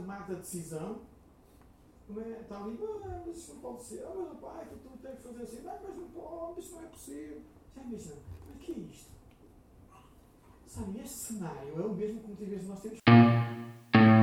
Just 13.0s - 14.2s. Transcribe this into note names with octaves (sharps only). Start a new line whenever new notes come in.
A#2
A2